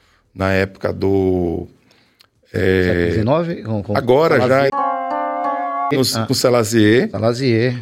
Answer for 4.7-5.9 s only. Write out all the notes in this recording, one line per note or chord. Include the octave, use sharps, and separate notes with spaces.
C#4
C4 F#5
F5
D4
C#4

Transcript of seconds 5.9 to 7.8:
já no, ah. com Salazier. Salazier.